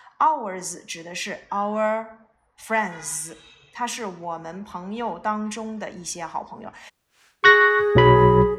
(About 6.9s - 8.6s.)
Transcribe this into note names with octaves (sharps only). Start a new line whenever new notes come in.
G#4 C#6 F#6 A#6
B1 F#3 B5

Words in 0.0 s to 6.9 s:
Ours 指的是 our friends。他是我们朋友当中的一些好朋友。